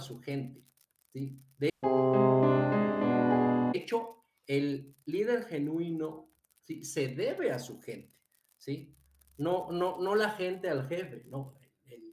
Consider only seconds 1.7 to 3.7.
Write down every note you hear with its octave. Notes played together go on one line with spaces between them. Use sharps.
C3 G#4
G#3
D4
G#3
B2 D4
G#4